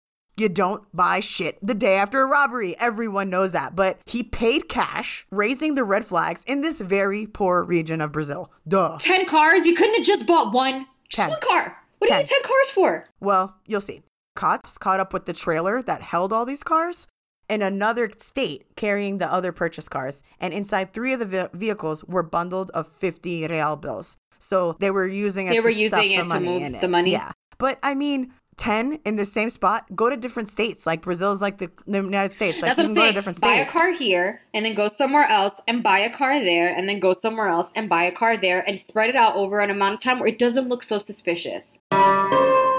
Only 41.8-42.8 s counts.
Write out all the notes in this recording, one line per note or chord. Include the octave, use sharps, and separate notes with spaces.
G3
C5